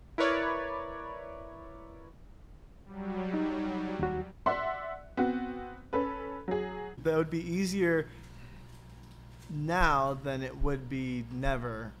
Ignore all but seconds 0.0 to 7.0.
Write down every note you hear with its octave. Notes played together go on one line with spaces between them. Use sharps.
E4 A#4 B4 C#5 D5
F#3 G3
D#4
D#2 F#4
D5 E5 F#5 C6 E6 F#6
B3 C4 F#4
C#4 A4 B4
F#3 G#4